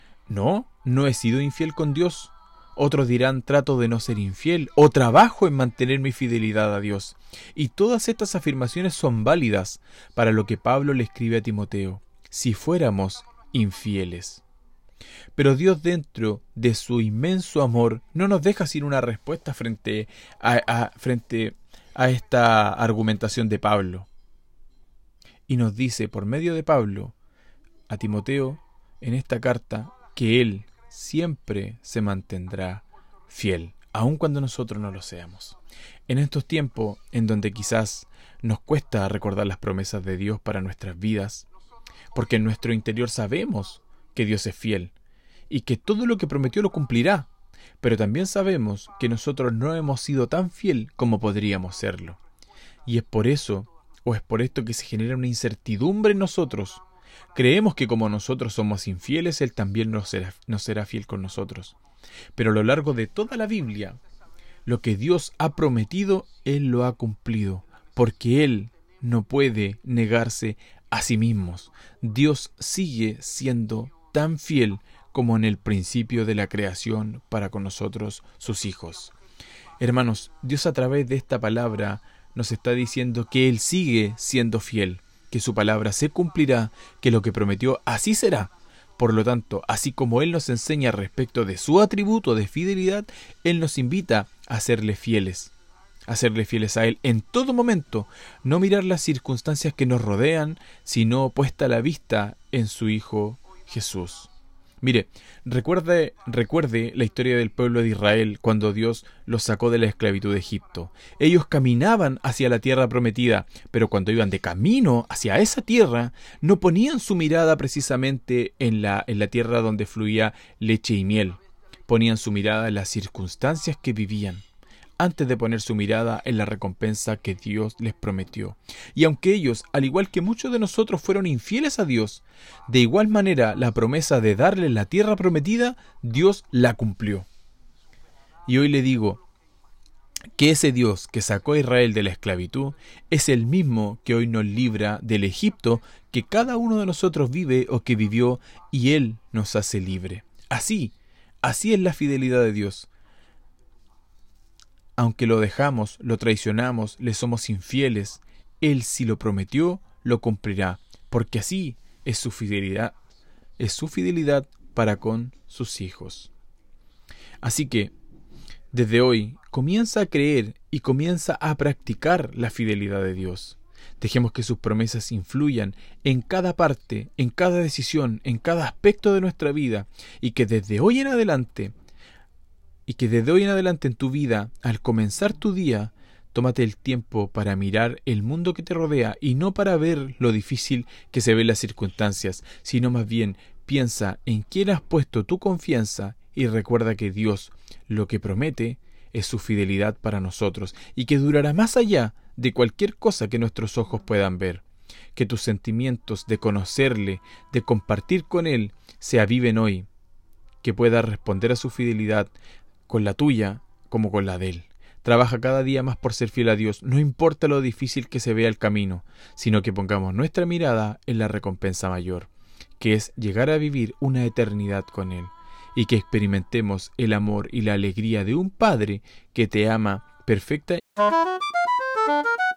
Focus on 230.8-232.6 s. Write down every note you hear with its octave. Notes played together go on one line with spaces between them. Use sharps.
G#3
E4
F#4
D6
F5
B5
C5
A4
D4
A#4
F#5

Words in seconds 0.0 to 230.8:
no, no he sido infiel con Dios, Otros dirán trato de no ser infiel o trabajo en mantener mi fidelidad a Dios. Y todas estas afirmaciones son válidas para lo que Pablo le escribe a Timoteo. Si fuéramos infieles. Pero Dios dentro de su inmenso amor no nos deja sin una respuesta frente a, frente a esta argumentación de Pablo. Y nos dice por medio de Pablo a Timoteo en esta carta que él siempre se mantendrá fiel, aun cuando nosotros no lo seamos. En estos tiempos en donde quizás nos cuesta recordar las promesas de Dios para nuestras vidas, porque en nuestro interior sabemos que Dios es fiel y que todo lo que prometió lo cumplirá, pero también sabemos que nosotros no hemos sido tan fiel como podríamos serlo. Y es por eso, o es por esto que se genera una incertidumbre en nosotros. Creemos que como nosotros somos infieles, Él también no será, será fiel con nosotros. Pero a lo largo de toda la Biblia, lo que Dios ha prometido, Él lo ha cumplido, porque Él no puede negarse a sí mismos. Dios sigue siendo tan fiel como en el principio de la creación para con nosotros, sus hijos. Hermanos, Dios a través de esta palabra nos está diciendo que Él sigue siendo fiel, que su palabra se cumplirá, que lo que prometió así será. Por lo tanto, así como Él nos enseña respecto de su atributo de fidelidad, Él nos invita a serle fieles hacerle fieles a Él en todo momento, no mirar las circunstancias que nos rodean, sino puesta la vista en su Hijo Jesús. Mire, recuerde, recuerde la historia del pueblo de Israel cuando Dios los sacó de la esclavitud de Egipto. Ellos caminaban hacia la tierra prometida, pero cuando iban de camino hacia esa tierra, no ponían su mirada precisamente en la, en la tierra donde fluía leche y miel. Ponían su mirada en las circunstancias que vivían antes de poner su mirada en la recompensa que Dios les prometió. Y aunque ellos, al igual que muchos de nosotros, fueron infieles a Dios, de igual manera la promesa de darle la tierra prometida, Dios la cumplió. Y hoy le digo que ese Dios que sacó a Israel de la esclavitud es el mismo que hoy nos libra del Egipto que cada uno de nosotros vive o que vivió y Él nos hace libre. Así, así es la fidelidad de Dios aunque lo dejamos, lo traicionamos, le somos infieles, Él si lo prometió, lo cumplirá, porque así es su fidelidad, es su fidelidad para con sus hijos. Así que, desde hoy, comienza a creer y comienza a practicar la fidelidad de Dios. Dejemos que sus promesas influyan en cada parte, en cada decisión, en cada aspecto de nuestra vida, y que desde hoy en adelante y que desde hoy en adelante en tu vida, al comenzar tu día, tómate el tiempo para mirar el mundo que te rodea y no para ver lo difícil que se ven las circunstancias, sino más bien piensa en quién has puesto tu confianza y recuerda que Dios lo que promete es su fidelidad para nosotros y que durará más allá de cualquier cosa que nuestros ojos puedan ver. Que tus sentimientos de conocerle, de compartir con Él, se aviven hoy, que pueda responder a su fidelidad con la tuya como con la de Él. Trabaja cada día más por ser fiel a Dios, no importa lo difícil que se vea el camino, sino que pongamos nuestra mirada en la recompensa mayor, que es llegar a vivir una eternidad con Él, y que experimentemos el amor y la alegría de un Padre que te ama perfecta